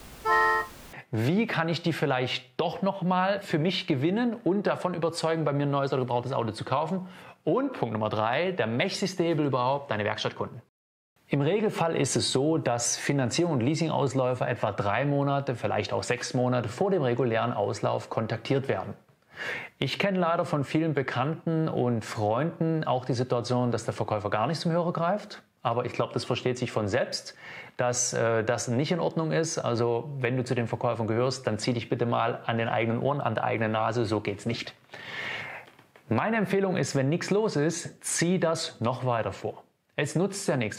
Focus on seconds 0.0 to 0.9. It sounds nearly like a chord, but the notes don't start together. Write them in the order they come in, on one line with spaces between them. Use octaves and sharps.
A4 F4 D#5